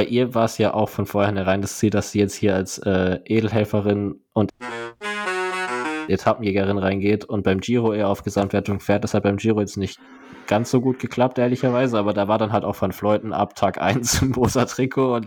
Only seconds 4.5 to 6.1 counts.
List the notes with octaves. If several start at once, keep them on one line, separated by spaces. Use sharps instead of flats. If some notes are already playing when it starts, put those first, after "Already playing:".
B2
A#2
G#3
F#3
F#3
B2
D#3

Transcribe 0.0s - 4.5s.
ihr war es ja auch von vornherein das Ziel, dass sie jetzt hier als äh, Edelhelferin und